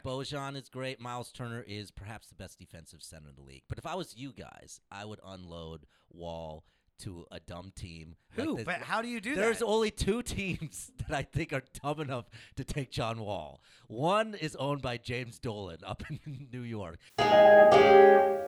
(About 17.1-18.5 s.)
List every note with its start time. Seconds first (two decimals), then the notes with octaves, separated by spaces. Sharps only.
17.18 G#3 D#4 G#4 F5 G#5
17.32 D#5 G5
17.45 D#5 G5
17.59 D#5 G5
17.72 G#3 C#4 G4 C#5 F5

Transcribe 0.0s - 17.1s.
Bojan is great. Miles Turner is perhaps the best defensive center in the league. But if I was you guys, I would unload Wall to a dumb team. like Who? the- but how do you do There's that? There's only two teams that I think are dumb enough to take John Wall. One is owned by James Dolan up in New York.